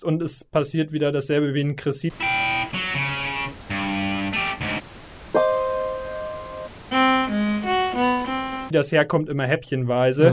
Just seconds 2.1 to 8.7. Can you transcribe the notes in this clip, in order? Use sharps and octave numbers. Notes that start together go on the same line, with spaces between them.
E4 G5
F#3
C#3
G2
A3 G4
D2 G#2
C5 D#5 D6
C4
G#3
F#4
B3
C4